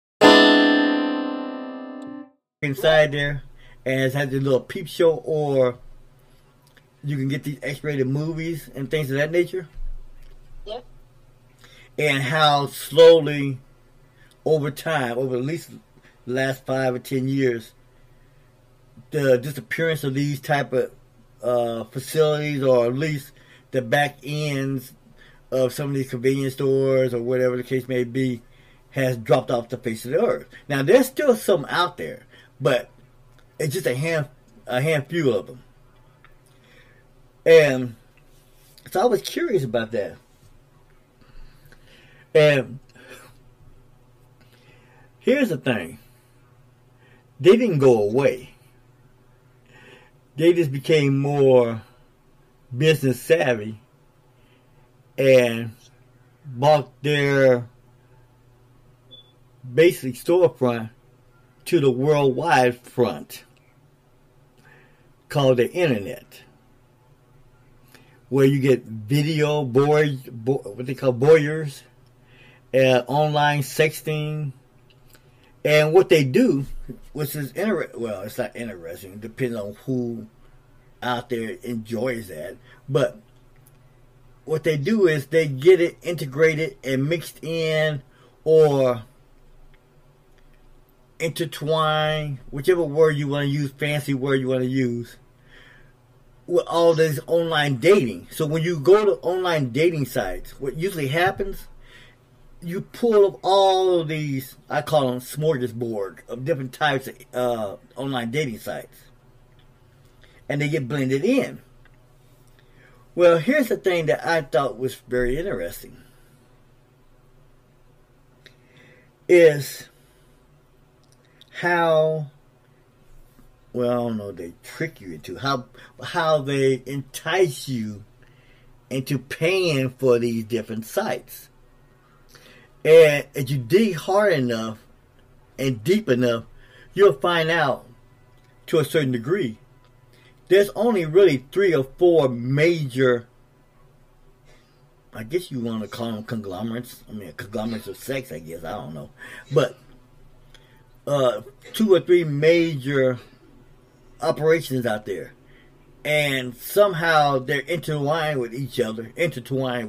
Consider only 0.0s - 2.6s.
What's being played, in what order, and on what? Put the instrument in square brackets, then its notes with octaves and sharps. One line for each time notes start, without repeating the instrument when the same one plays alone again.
[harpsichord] G#3 B3 E4 [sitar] C4 D4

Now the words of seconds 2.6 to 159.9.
inside there, and it has a little peep show, or you can get these X-rated movies and things of that nature. Yep. And how slowly, over time, over at least the last five or ten years, the disappearance of these type of uh, facilities, or at least the back ends of some of these convenience stores, or whatever the case may be, has dropped off the face of the earth. Now, there's still some out there, but it's just a hand a handful of them. And so I was curious about that. And here's the thing they didn't go away, they just became more business savvy and bought their basic storefront to the worldwide front called the internet where you get video boy, boy what they call voyeurs, uh, online sexting, and what they do, which is inter well, it's not interesting, depending on who out there enjoys that, but what they do is they get it integrated and mixed in or intertwined, whichever word you want to use, fancy word you want to use, with all this online dating. So when you go to online dating sites, what usually happens, you pull up all of these, I call them smorgasbord of different types of uh, online dating sites. And they get blended in. Well, here's the thing that I thought was very interesting. Is how well, I don't know, they trick you into how how they entice you into paying for these different sites. And if you dig hard enough and deep enough, you'll find out to a certain degree. There's only really three or four major I guess you want to call them conglomerates. I mean, conglomerates of sex, I guess. I don't know. But uh, two or three major operations out there. And somehow they're intertwined with each other, intertwined